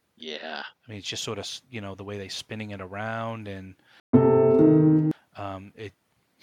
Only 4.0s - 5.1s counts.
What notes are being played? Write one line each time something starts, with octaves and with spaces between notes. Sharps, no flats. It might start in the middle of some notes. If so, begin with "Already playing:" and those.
C3 A4
D#3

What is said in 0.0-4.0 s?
yeah. I mean, it's just sort of you know the way they're spinning it around, and